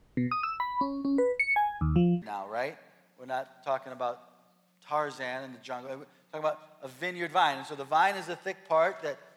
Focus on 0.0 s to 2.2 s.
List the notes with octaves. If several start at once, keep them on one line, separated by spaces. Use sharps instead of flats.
B2
D#6
E6
B5
C#4
C#4
B4
C#7
G#5
D#2
F3